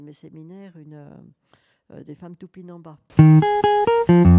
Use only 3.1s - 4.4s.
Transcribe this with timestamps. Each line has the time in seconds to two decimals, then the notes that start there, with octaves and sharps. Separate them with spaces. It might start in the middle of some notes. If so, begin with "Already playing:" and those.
3.19 D#3
3.42 G#4
3.64 G#4
3.87 A#4
4.09 F3
4.25 F2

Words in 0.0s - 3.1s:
de mes séminaires une, des femmes Tupinamba